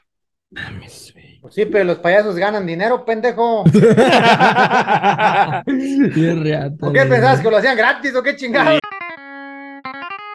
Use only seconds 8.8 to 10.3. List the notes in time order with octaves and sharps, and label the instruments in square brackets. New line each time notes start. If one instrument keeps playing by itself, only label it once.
[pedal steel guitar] G#4
G4
F4
E4
C#4
C4
C#4
F4
G4
G#4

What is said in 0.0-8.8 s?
Mames. Pues sí, pero los payasos ganan dinero, pendejo. ¿Por qué pensabas que lo hacían gratis o qué chingados?